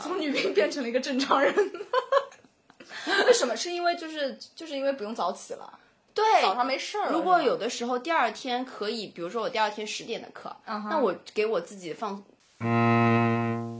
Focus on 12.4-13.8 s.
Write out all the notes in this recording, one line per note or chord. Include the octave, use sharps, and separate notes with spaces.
A#2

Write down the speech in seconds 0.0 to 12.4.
从女兵变成了一个正常人。为什么？是因为就是就是因为不用早起了，对，早上没事儿。如果有的时候第二天可以，比如说我第二天十点的课那我给我自己放